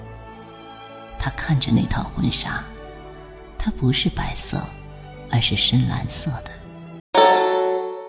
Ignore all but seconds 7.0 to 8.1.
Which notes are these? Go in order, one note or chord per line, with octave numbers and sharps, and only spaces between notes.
F#3 A4